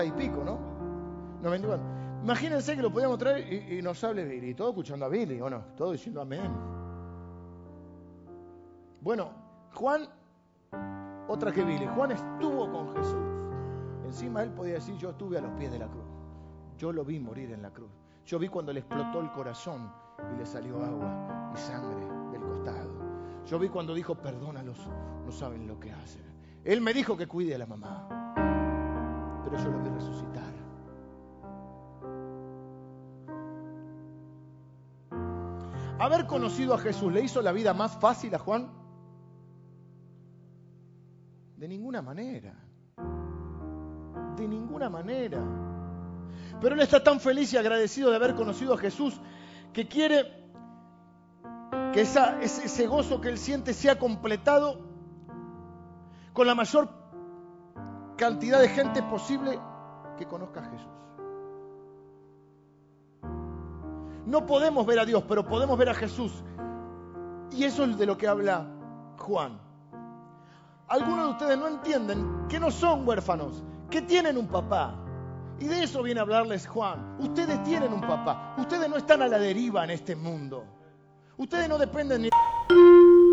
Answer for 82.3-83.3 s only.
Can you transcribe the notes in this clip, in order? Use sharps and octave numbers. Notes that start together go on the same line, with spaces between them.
A#5
F4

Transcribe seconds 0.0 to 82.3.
y pico, ¿no? 91. Imagínense que lo podíamos traer y, nos hable Billy, todo escuchando a Billy, ¿o no? Todo diciendo amén. Bueno, Juan, otra que Billy, Juan estuvo con Jesús. Encima él podía decir, yo estuve a los pies de la cruz. Yo lo vi morir en la cruz. Yo vi cuando le explotó el corazón y le salió agua y sangre del costado. Yo vi cuando dijo, perdónalos, no saben lo que hacen. Él me dijo que cuide a la mamá, pero yo lo vi resucitar. Haber conocido a Jesús le hizo la vida más fácil a Juan. De ninguna manera. De ninguna manera. Pero él está tan feliz y agradecido de haber conocido a Jesús que quiere que ese, gozo que él siente sea completado con la mayor cantidad de gente posible que conozca a Jesús. No podemos ver a Dios, pero podemos ver a Jesús. Y eso es de lo que habla Juan. Algunos de ustedes no entienden que no son huérfanos, que tienen un papá. Y de eso viene a hablarles Juan. Ustedes tienen un papá. Ustedes no están a la deriva en este mundo. Ustedes no dependen ni